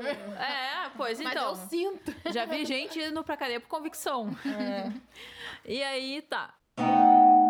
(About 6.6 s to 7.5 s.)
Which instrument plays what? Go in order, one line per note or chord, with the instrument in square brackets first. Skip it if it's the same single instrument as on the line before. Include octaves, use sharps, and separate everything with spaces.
[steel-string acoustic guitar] A3 B3 D#4 F#5 G5